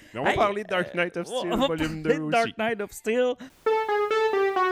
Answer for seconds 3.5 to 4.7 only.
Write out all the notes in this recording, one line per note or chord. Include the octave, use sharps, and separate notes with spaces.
A4
G#4
A4
G4
F#4